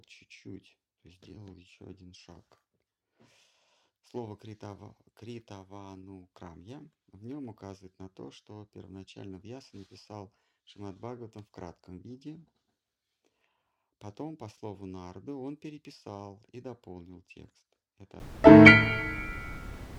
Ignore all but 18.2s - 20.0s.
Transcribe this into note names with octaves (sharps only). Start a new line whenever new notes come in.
A2 D#3 A4 E5
F6 B6 C#7 D7 G7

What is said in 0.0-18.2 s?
чуть-чуть, то есть сделал еще один шаг. Слово критава, критавану крамья в нем указывает на то, что первоначально Вьяса написал Шимат Бхагаватам в кратком виде. Потом, по слову Нарды, он переписал и дополнил текст. Это